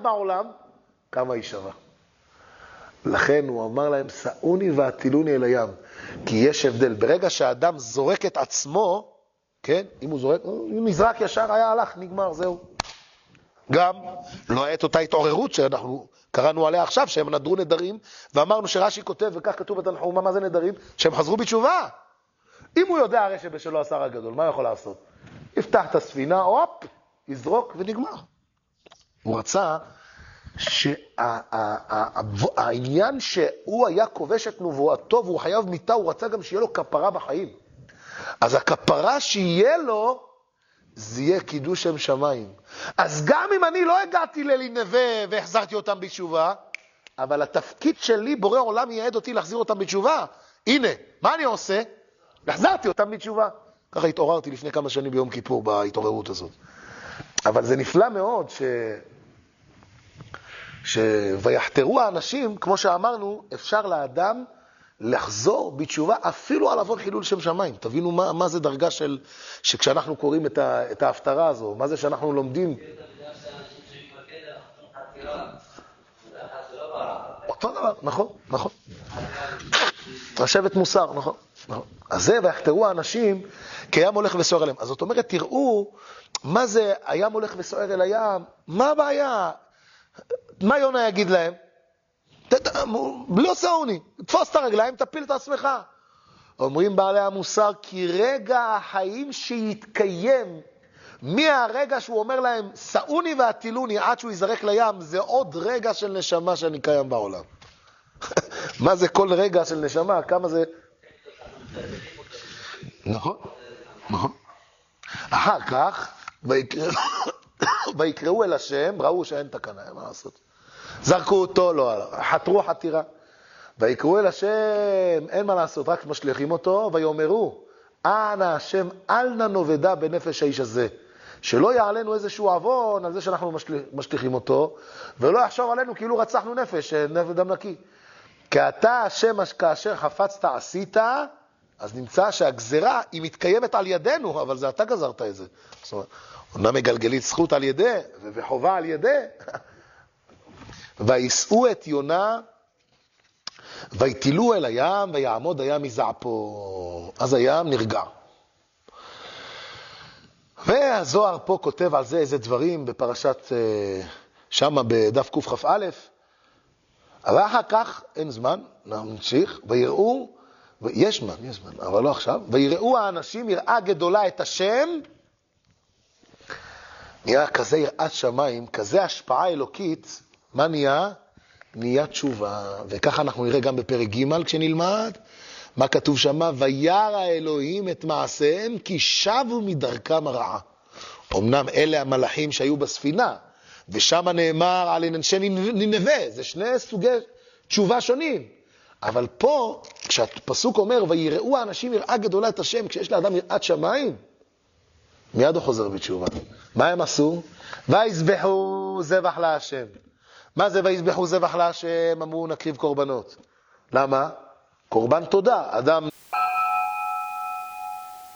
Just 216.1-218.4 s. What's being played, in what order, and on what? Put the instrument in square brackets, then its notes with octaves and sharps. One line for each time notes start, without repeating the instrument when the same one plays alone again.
[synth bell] F#5 G#5 E6 D#7